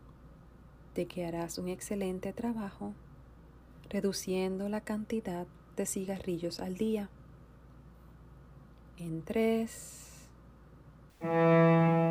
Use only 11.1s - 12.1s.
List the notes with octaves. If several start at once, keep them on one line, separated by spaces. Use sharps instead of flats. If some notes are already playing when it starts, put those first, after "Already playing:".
E3